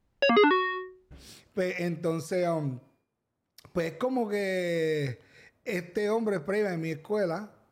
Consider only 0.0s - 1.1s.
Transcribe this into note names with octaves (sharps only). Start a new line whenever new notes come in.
C#5
A#3
G#4
D4
F#4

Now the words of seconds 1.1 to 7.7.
pues entonces... um, pues como que este hombre Prima en mi escuela,